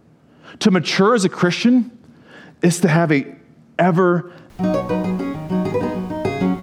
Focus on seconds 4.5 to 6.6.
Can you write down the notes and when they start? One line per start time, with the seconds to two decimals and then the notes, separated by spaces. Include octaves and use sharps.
4.59 F#3 D#4
4.73 B2 C#5
4.89 F#3 D#4 B4
5.04 F#3 G#4
5.19 C#4 G#4
5.34 D#3
5.49 F#3 D#4
5.64 D#3 G#4
5.74 B4
5.79 G#3 B3 D#4 G#4
5.94 F#3
6.10 D#4
6.25 C#3 G#4
6.40 F#3 C#4